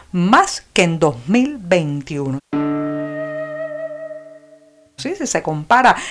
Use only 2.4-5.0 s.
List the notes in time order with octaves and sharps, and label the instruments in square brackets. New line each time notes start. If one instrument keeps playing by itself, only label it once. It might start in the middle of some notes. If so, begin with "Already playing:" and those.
[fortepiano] D3 [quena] D#5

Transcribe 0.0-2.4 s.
más que en 2021.